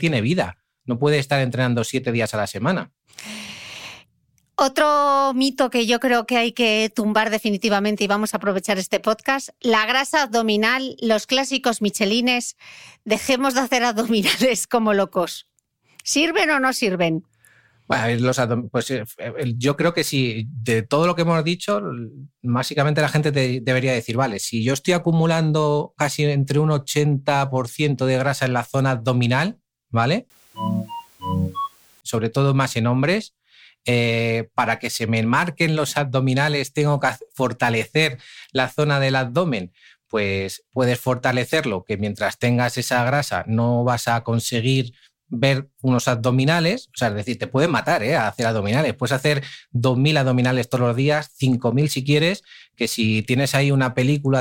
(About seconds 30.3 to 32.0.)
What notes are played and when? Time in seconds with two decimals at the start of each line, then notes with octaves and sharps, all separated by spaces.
30.56 A2 F#3 A3 B5
30.89 A#5
31.22 F#2 D#3 F#3 B5
31.55 C#6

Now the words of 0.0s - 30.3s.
tiene vida, no puede estar entrenando siete días a la semana. Otro mito que yo creo que hay que tumbar definitivamente y vamos a aprovechar este podcast, la grasa abdominal, los clásicos michelines, dejemos de hacer abdominales como locos. ¿Sirven o no sirven? Pues eh, yo creo que si de todo lo que hemos dicho, básicamente la gente debería decir, vale, si yo estoy acumulando casi entre un 80% de grasa en la zona abdominal, ¿vale?